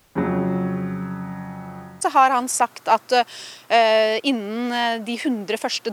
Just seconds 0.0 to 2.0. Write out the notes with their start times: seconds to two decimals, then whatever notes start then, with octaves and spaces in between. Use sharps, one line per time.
0.15 F2 C#3 F#3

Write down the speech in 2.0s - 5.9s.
så har han sagt at innen de 100 første